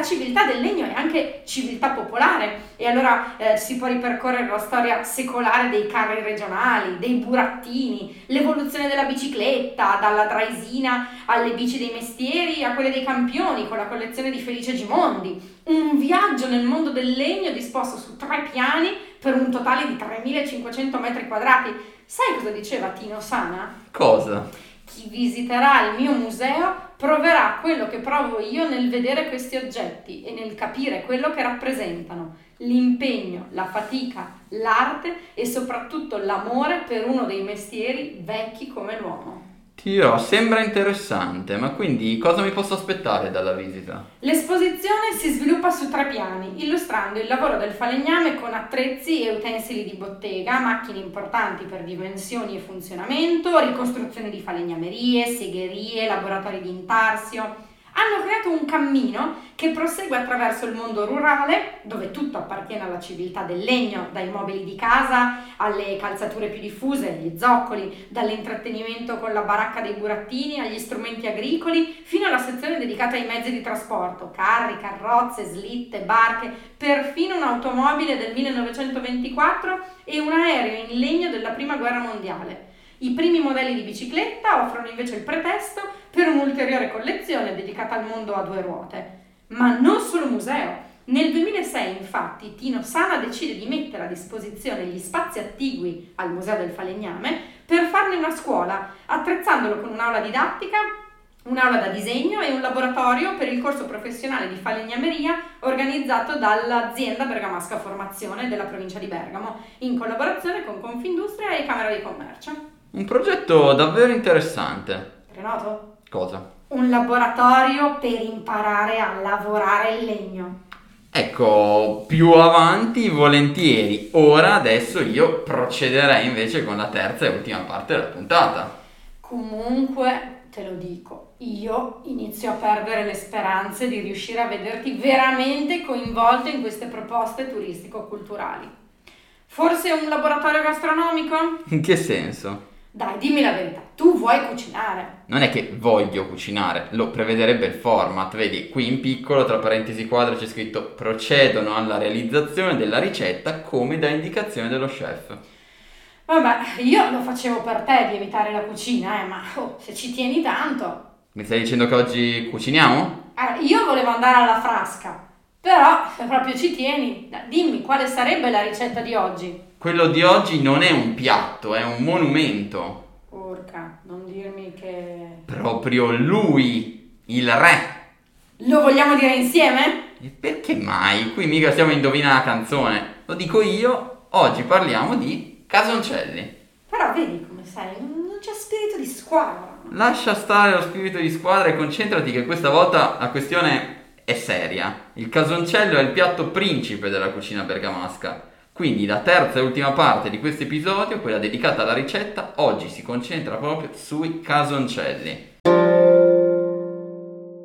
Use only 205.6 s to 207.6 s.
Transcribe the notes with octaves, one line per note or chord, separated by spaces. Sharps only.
F3 G3 D4 A#4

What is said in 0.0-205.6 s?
civiltà del legno è anche civiltà popolare e allora eh, si può ripercorrere la storia secolare dei carri regionali, dei burattini, l'evoluzione della bicicletta, dalla draisina alle bici dei mestieri a quelle dei campioni con la collezione di Felice Gimondi. Un viaggio nel mondo del legno disposto su tre piani per un totale di 3500 metri quadrati. Sai cosa diceva Tino Sana? Cosa? Chi visiterà il mio museo proverà quello che provo io nel vedere questi oggetti e nel capire quello che rappresentano, l'impegno, la fatica, l'arte e soprattutto l'amore per uno dei mestieri vecchi come l'uomo. Ti dirò, sembra interessante, ma quindi cosa mi posso aspettare dalla visita? L'esposizione si sviluppa su tre piani, illustrando il lavoro del falegname con attrezzi e utensili di bottega, macchine importanti per dimensioni e funzionamento, ricostruzione di falegnamerie, segherie, laboratori di intarsio hanno creato un cammino che prosegue attraverso il mondo rurale, dove tutto appartiene alla civiltà del legno, dai mobili di casa alle calzature più diffuse, gli zoccoli, dall'intrattenimento con la baracca dei burattini agli strumenti agricoli, fino alla sezione dedicata ai mezzi di trasporto, carri, carrozze, slitte, barche, perfino un'automobile del 1924 e un aereo in legno della Prima Guerra Mondiale. I primi modelli di bicicletta offrono invece il pretesto per un'ulteriore collezione dedicata al mondo a due ruote. Ma non solo museo. Nel 2006 infatti Tino Sana decide di mettere a disposizione gli spazi attigui al Museo del Falegname per farne una scuola, attrezzandolo con un'aula didattica, un'aula da disegno e un laboratorio per il corso professionale di falegnameria organizzato dall'azienda Bergamasca Formazione della provincia di Bergamo, in collaborazione con Confindustria e Camera di Commercio. Un progetto davvero interessante. Renato? Cosa? Un laboratorio per imparare a lavorare il legno. Ecco, più avanti volentieri. Ora adesso io procederei invece con la terza e ultima parte della puntata. Comunque, te lo dico, io inizio a perdere le speranze di riuscire a vederti veramente coinvolto in queste proposte turistico-culturali. Forse un laboratorio gastronomico? In che senso? Dai, dimmi la verità, tu vuoi cucinare? Non è che voglio cucinare, lo prevederebbe il format. Vedi, qui in piccolo, tra parentesi quadro, c'è scritto procedono alla realizzazione della ricetta come da indicazione dello chef. Vabbè, io lo facevo per te di evitare la cucina, eh, ma oh, se ci tieni tanto. Mi stai dicendo che oggi cuciniamo? Allora, io volevo andare alla frasca, però se proprio ci tieni, dimmi quale sarebbe la ricetta di oggi. Quello di oggi non è un piatto, è un monumento. Porca, non dirmi che... Proprio lui, il re. Lo vogliamo dire insieme? E perché mai? Qui mica stiamo a indovinare la canzone. Lo dico io, oggi parliamo di casoncelli. Però vedi come sei, non c'è spirito di squadra. Lascia stare lo spirito di squadra e concentrati che questa volta la questione è seria. Il casoncello è il piatto principe della cucina bergamasca quindi la terza e ultima parte di questo episodio, quella dedicata alla ricetta, oggi si concentra proprio sui casoncelli.